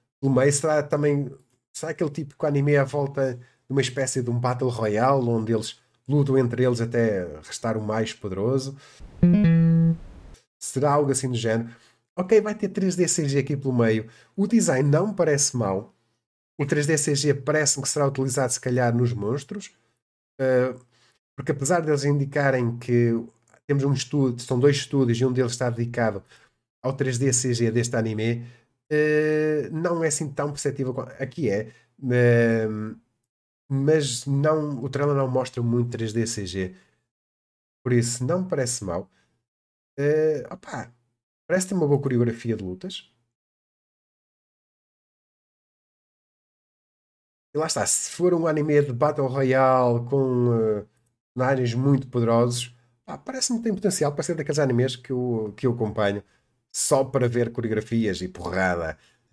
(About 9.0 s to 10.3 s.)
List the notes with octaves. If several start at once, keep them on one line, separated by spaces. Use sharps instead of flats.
F3
G#3
E3